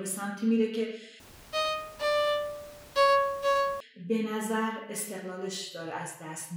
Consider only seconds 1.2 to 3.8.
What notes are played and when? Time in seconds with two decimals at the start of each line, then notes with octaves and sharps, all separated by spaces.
1.53 D#5
2.01 D5
2.96 C#5
3.43 C#5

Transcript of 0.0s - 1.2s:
به سمتی میره که